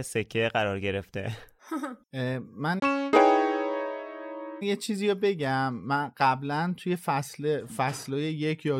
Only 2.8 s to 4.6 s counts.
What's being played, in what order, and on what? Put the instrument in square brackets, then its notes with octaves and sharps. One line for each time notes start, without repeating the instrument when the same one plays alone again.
[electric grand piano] C#4 C#6 E7
[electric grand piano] D#4 E4 C#5 [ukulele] G#4 B4 G5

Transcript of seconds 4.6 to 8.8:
یه چیزی رو بگم. من قبلا توی فصل فصل یک یا